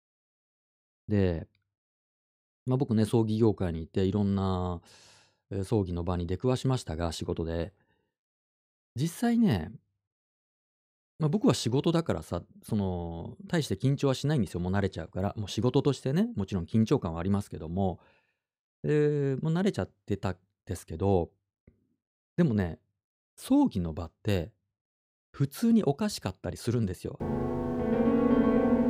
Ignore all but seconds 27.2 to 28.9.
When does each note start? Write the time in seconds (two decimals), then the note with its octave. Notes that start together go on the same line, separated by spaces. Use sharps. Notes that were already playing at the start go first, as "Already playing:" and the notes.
Already playing: F1 E2 C#3 F3 A3 B3
27.79 A3 B3
27.92 A#3 C4
28.05 B3 C#4
28.18 B3 C#4
28.31 A3 B3
28.44 A3 B3
28.56 A#3 C4
28.69 A#3 C4